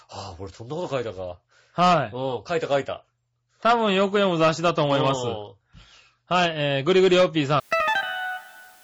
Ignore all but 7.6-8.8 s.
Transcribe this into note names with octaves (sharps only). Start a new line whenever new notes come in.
E5
D#5
A5
G5
F#5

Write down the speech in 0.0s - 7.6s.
ああ、俺そんなこと書いたか。はい。うん、書いた書いた。多分よく読む雑誌だと思います。うんはい、えー、ぐりぐりおっぴーさん。